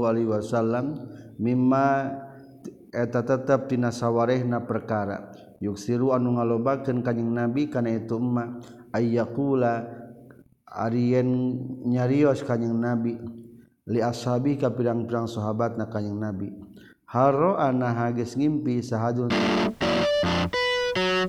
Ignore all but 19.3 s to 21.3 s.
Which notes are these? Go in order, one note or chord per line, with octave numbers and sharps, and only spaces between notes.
G3 A3 A#3 D4 F4
E2 F#3 A#3 E4 D5
D5
F2 D4
B4
F#3